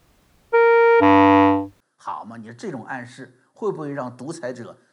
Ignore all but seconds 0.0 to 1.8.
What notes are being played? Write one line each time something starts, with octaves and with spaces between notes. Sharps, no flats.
A#4
G2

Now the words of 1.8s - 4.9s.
好嘛？你说这种暗示会不会让独裁者